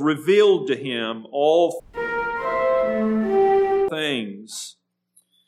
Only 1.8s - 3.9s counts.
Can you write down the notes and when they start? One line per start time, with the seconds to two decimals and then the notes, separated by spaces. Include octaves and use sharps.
1.95 A#4
2.39 C5 E5
2.85 A3
3.25 G4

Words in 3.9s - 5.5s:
things.